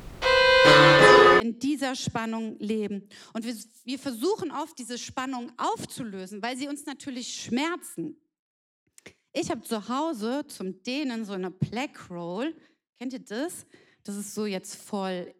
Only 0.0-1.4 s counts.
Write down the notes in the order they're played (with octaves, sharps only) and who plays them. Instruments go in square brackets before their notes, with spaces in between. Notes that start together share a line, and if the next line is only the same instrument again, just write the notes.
[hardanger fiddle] B4 C5
[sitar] A2 D3
F2 B3 G#4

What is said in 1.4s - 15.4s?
in dieser Spannung leben. Und wir, wir versuchen oft, diese Spannung aufzulösen, weil sie uns natürlich schmerzen. Ich habe zu Hause zum Dehnen so eine Black Roll. Kennt ihr das? Das ist so jetzt voll